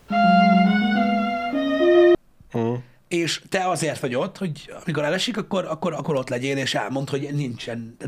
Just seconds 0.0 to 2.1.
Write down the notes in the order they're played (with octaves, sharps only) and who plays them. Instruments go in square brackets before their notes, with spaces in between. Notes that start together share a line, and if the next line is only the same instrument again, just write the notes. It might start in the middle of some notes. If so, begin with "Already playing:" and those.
[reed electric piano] G#3 [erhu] F5
[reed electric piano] F#3
G#3
F#3
[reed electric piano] G#3 [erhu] F#5
[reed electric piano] A#3
[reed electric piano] B3 [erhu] F5
[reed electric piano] C#4 [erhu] D#5
[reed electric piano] F4
F4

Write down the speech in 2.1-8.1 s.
Mm. És te azért vagy ott, hogy amikor elesik, akkor, akkor, akkor ott legyél, és elmond, hogy nincsen,